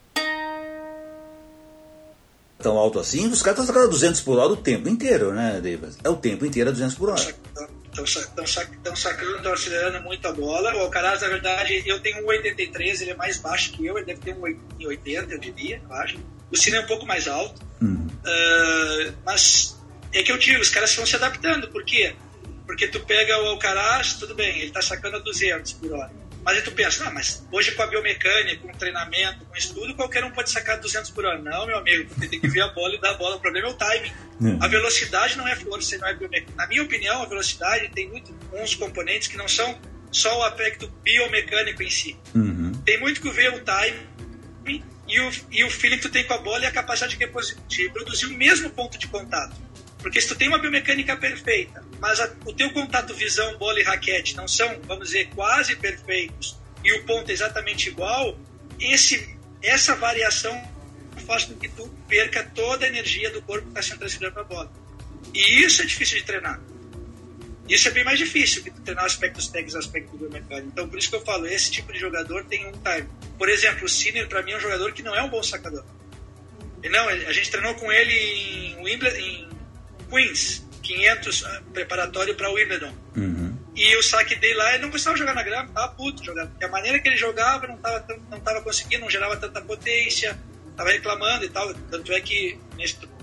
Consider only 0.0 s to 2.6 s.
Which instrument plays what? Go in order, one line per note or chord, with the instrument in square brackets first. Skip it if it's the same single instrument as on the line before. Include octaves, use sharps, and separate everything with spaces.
[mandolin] D#4 A#5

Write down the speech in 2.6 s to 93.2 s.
tão alto assim, os caras estão sacando 200 por hora o tempo inteiro, né, Davis? É o tempo inteiro a 200 por hora. Estão sacando, estão acelerando muito a bola. O Alcaraz, na verdade, eu tenho um 83, ele é mais baixo que eu, ele deve ter um 80, eu diria, eu acho. O Sino é um pouco mais alto. Uh, mas é que eu digo, os caras estão se adaptando, por quê? Porque tu pega o Alcaraz, tudo bem, ele está sacando a 200 por hora mas aí tu pensa, não, mas hoje com a biomecânica, com treinamento, com estudo, qualquer um pode sacar 200 por ano. Não, meu amigo, você tem que ver a bola e dar a bola. O problema é o timing. É. A velocidade não é força, não é biomecânica. Na minha opinião, a velocidade tem muito, uns componentes que não são só o aspecto biomecânico em si. Uhum. Tem muito que ver o timing e o, e o feeling que tu tem com a bola e a capacidade de, de produzir o mesmo ponto de contato. Porque se tu tem uma biomecânica perfeita, mas a, o teu contato visão, bola e raquete não são, vamos dizer, quase perfeitos, e o ponto é exatamente igual, esse, essa variação faz com que tu perca toda a energia do corpo que está sendo transferida para a bola. E isso é difícil de treinar. Isso é bem mais difícil que treinar aspectos técnicos, aspectos biomecânicos. Então, por isso que eu falo, esse tipo de jogador tem um time. Por exemplo, o Sinner, para mim, é um jogador que não é um bom sacador. Não, a gente treinou com ele em, Wimbledon, em Queens, 500 ah, preparatório para Wimbledon. Uhum. E o saque dele lá, ele não gostava de jogar na grama, tava puto jogando. Porque a maneira que ele jogava não tava, não tava conseguindo, não gerava tanta potência, tava reclamando e tal. Tanto é que nesse,